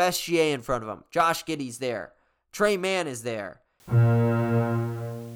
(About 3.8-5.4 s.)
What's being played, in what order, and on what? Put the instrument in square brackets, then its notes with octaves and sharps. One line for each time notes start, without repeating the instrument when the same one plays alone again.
[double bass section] A#2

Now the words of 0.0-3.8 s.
SGA in front of him. Josh Giddey's there. Tre Mann is there.